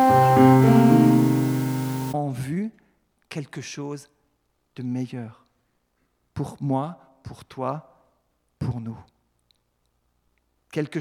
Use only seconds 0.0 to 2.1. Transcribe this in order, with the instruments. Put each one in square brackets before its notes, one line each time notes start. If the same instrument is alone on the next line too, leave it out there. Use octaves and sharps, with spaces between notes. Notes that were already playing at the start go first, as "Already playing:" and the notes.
Already playing: [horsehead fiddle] C4
[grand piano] C3
C3
[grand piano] A3 [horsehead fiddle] A#3
[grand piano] D#3